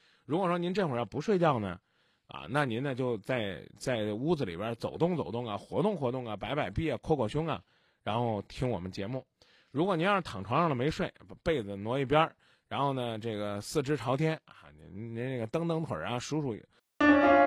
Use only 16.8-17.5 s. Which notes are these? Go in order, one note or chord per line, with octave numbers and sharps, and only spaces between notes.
D4
C#4
C#4 F4